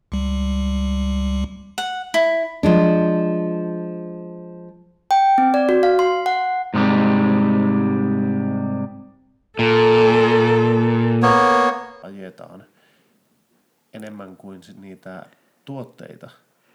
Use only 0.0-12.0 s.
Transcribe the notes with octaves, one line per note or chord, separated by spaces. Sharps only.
C#2 G3
F#5
E4
F3 G#3 D4
G5
C4
D5
F#4
F5
C6
F#5
G#2 C3 F3 G3 G#3
A#2 A4
A#3 B3 C#5